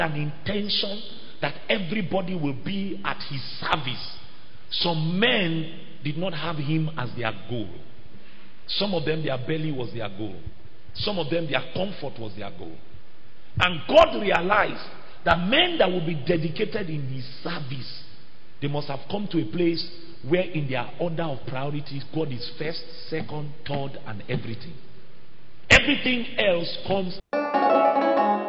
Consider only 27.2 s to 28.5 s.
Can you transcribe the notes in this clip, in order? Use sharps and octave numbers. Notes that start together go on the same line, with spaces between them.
D4
C#4 F#4
F#5
C#4 E5
D5
C#4
E4
G#3 F#4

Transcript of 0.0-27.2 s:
an intention that everybody will be at His service, some men did not have Him as their goal. Some of them, their belly was their goal. Some of them, their comfort was their goal. And God realized that men that will be dedicated in His service, they must have come to a place where, in their order of priorities, God is first, second, third, and everything. Everything else comes